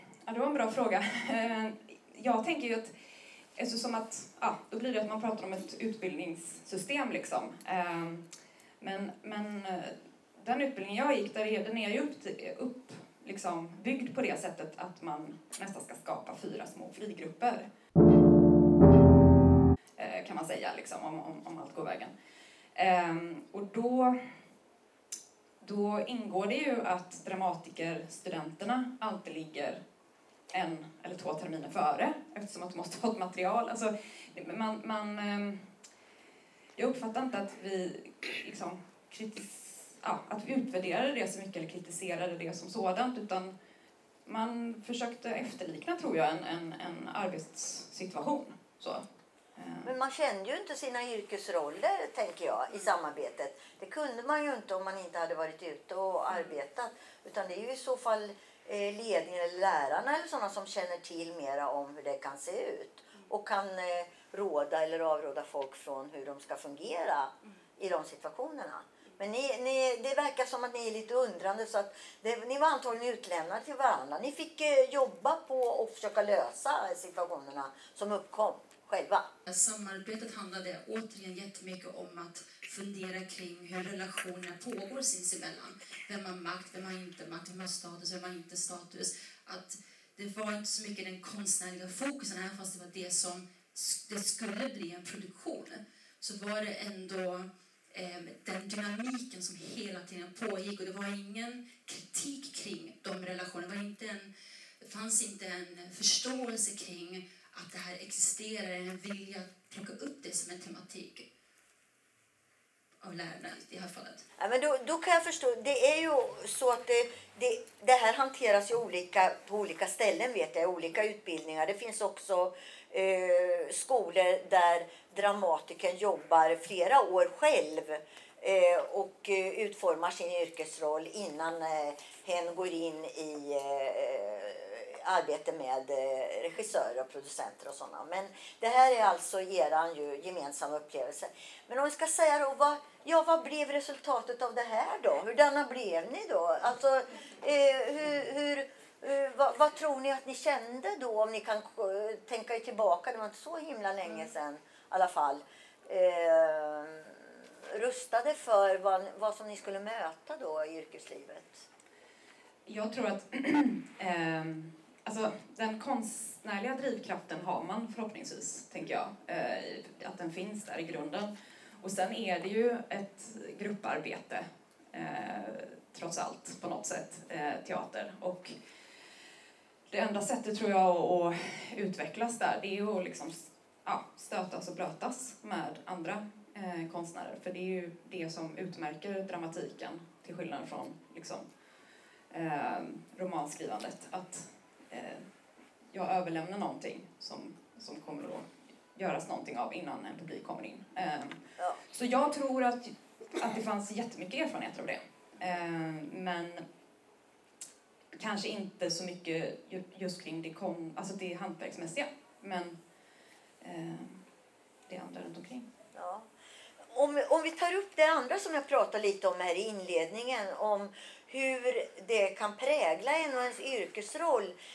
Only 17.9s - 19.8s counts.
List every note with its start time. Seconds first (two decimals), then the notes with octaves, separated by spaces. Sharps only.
17.96 E2 D3 F3 A3 D4
18.79 F1 E2 C3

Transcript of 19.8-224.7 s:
eh, kan man säga, liksom, om, om, om allt går vägen. Ehm, och då, då ingår det ju att dramatikerstudenterna alltid ligger en eller två terminer före eftersom att de måste ha ett material. Alltså, man, man, ehm, jag uppfattar inte att vi liksom kritiserar ja, att vi utvärderade det så mycket eller kritiserade det som sådant utan man försökte efterlikna, tror jag, en, en, en arbetssituation. Så. Ehm. Men man kände ju inte sina yrkesroller, tänker jag, i samarbetet. Det kunde man ju inte om man inte hade varit ute och arbetat. Utan det är ju i så fall Eh, ledningen eller lärarna eller sådana som känner till mera om hur det kan se ut och kan eh, råda eller avråda folk från hur de ska fungera i de situationerna. Men ni, ni, det verkar som att ni är lite undrande så att det, ni var antagligen utlämnade till varandra. Ni fick eh, jobba på att försöka lösa situationerna som uppkom själva. Samarbetet handlade återigen jättemycket om att fundera kring hur relationerna pågår sinsemellan. Vem har makt, vem har inte makt, vem har status, vem har inte status. Att det var inte så mycket den konstnärliga fokusen, även fast det var det som det skulle bli en produktion. Så var det ändå Ehm, den dynamiken som hela tiden pågick och det var ingen kritik kring de relationerna. Det, var inte en, det fanns inte en förståelse kring att det här existerar, en vilja att plocka upp det som en tematik av lärarna i det här fallet. Ja, men då, då kan jag förstå. Det är ju så att det, det, det här hanteras ju olika, på olika ställen vet jag, olika utbildningar. Det finns också eh, skolor där dramatiken jobbar flera år själv eh, och eh, utformar sin yrkesroll innan eh, hen går in i eh, arbete med eh, regissörer och producenter och sådana. Men det här är alltså eran ju gemensamma upplevelse. Men om vi ska säga då, vad, ja, vad blev resultatet av det här då? Hurdana blev ni då? Alltså, eh, hur, hur vad, vad, tror ni att ni kände då? Om ni kan eh, tänka er tillbaka, det var inte så himla länge mm. sedan i alla fall. Eh, rustade för vad, vad som ni skulle möta då i yrkeslivet? Jag tror att ehm, Alltså, den konstnärliga drivkraften har man förhoppningsvis, tänker jag. Eh, att den finns där i grunden. Och sen är det ju ett grupparbete, eh, trots allt, på något sätt, eh, teater. Och det enda sättet, tror jag, att utvecklas där, det är att liksom, ja, stötas och blötas med andra eh, konstnärer. För det är ju det som utmärker dramatiken, till skillnad från liksom, eh, romanskrivandet. Att eh, jag överlämnar någonting som, som kommer att göras någonting av innan en publik kommer in. Eh. Så jag tror att, att det fanns jättemycket erfarenheter av det. Eh, men kanske inte så mycket just kring det, kom, alltså det hantverksmässiga, men eh, det andra runt omkring. Ja om, om vi tar upp det andra som jag pratade lite om här i inledningen om hur det kan prägla en och ens yrkesroll.